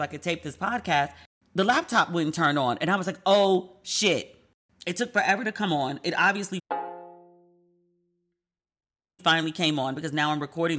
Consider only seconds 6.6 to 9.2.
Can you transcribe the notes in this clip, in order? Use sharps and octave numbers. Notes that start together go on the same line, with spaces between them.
F3 G#4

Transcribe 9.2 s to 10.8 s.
finally came on because now I'm recording